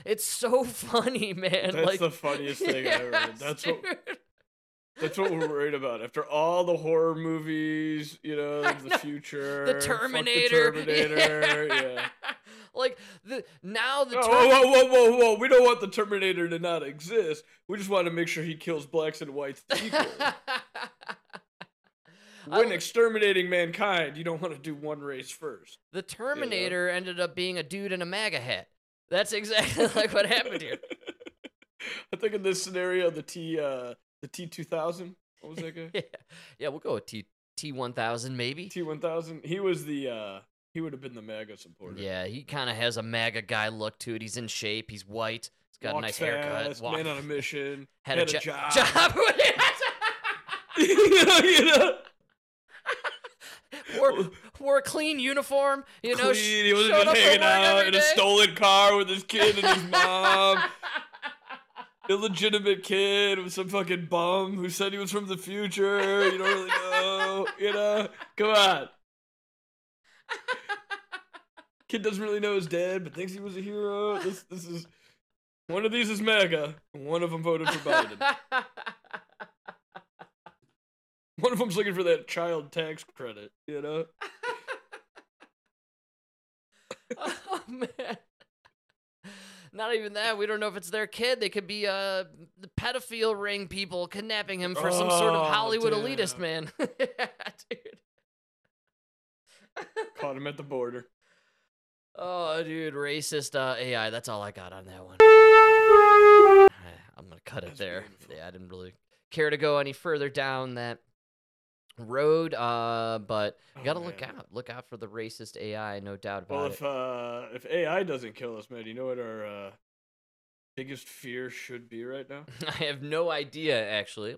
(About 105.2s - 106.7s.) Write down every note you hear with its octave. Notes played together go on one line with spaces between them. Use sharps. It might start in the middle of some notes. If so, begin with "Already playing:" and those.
Already playing: A4
G#4
F#4
G4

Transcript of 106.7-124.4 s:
I, I'm gonna cut it there. beautiful. Yeah, I didn't really care to go any further down that road. Uh, but you Oh, gotta look out. Look out for the racist AI. No doubt about Well, it. if uh, if AI doesn't kill us, man, you know what our uh, biggest fear should be right now? I have no idea, actually.